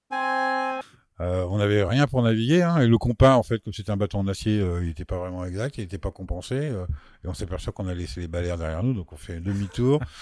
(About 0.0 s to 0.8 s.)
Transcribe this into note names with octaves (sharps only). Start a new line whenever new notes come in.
C4 G#5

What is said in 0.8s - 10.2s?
Euh, on n'avait rien pour naviguer, hein, et le compas, en fait, comme c'était un bateau en acier, euh, il n'était pas vraiment exact, il n'était pas compensé, euh, et on s'aperçoit qu'on a laissé les balais derrière nous, donc on fait un demi-tour,